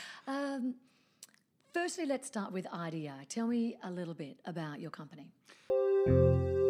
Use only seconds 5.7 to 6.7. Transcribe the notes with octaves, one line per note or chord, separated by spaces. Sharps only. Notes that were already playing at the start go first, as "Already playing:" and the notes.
Already playing: G4 C5
F2 C3 F3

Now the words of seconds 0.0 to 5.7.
Um, firstly, let's start with IDI. Tell me a little bit about your company.